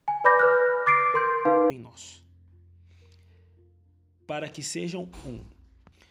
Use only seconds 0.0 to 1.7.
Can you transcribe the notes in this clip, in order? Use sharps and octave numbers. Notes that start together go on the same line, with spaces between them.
G#5
B4 D5 B5 D6 G6 A#6
B4 F6 F#6
D6 A6 C7 D7
A#4 C6 G6
D#4 B4 F5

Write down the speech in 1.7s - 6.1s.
em nós. Para que sejam um.